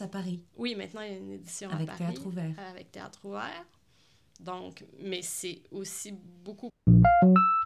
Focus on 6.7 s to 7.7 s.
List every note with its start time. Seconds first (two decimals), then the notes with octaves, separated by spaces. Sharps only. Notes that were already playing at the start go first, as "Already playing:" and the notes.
6.87 A#1
7.05 F5
7.22 F#3
7.36 E6